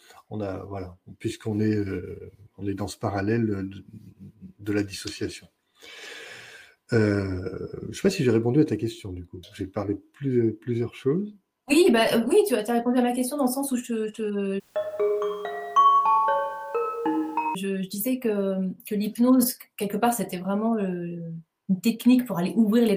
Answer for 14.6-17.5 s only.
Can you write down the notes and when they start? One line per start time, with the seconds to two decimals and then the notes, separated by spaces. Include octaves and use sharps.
14.76 D#5
15.00 G#4
15.22 D6
15.45 F5
15.76 C#6
16.05 A5
16.28 C#5
16.75 A#4
17.06 D#4
17.37 A#5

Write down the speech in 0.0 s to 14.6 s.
on a voilà, puisqu'on est euh, on est dans ce parallèle de, de la dissociation. Euh, je ne sais pas si j'ai répondu à ta question du coup. J'ai parlé plus, plusieurs choses. Oui, bah, oui, tu as, répondu à ma question dans le sens où je, je,